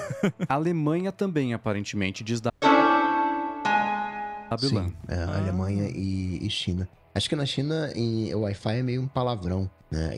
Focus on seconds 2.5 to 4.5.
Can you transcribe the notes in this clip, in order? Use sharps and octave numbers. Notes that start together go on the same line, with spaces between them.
C#4 D4 E4 A4 C5 C#5
G#3 G#5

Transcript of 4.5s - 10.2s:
Sim, é, ah. Alemanha e, e China. Acho que na China em, o Wi-Fi é meio um palavrão, né?